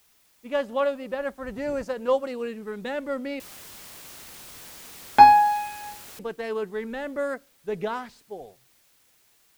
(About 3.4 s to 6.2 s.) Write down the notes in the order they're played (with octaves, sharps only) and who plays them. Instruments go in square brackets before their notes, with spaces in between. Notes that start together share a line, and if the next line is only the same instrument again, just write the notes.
[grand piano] G#5